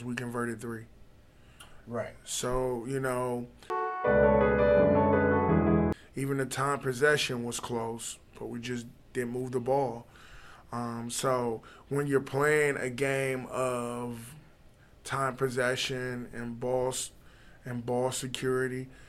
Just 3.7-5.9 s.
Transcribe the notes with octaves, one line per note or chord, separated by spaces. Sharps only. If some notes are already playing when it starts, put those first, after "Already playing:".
Already playing: F#4 A4
C#2 B2 A3 B4 D5
A4 C#5
G#4 B4
B4 D5
F#2 D3 G#3
A4 C#5
G#4 B4
F#4 A4
E1 E2 D3 G#3 E4 G#4
E4 G#4